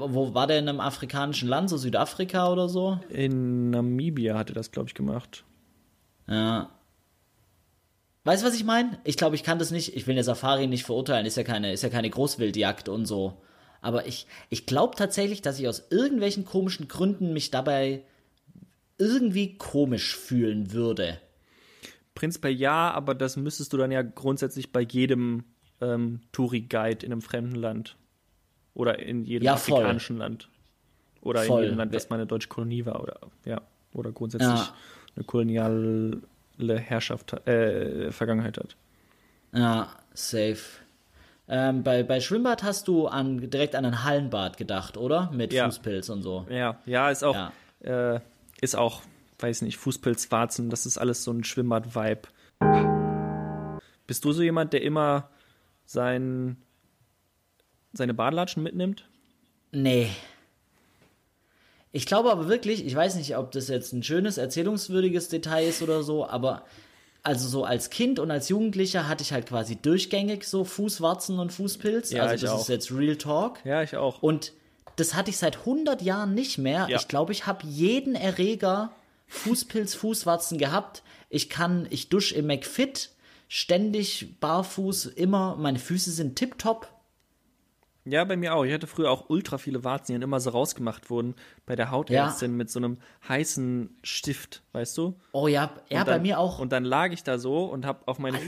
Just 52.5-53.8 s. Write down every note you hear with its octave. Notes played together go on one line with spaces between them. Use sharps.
D#2 D#3 G#3 G5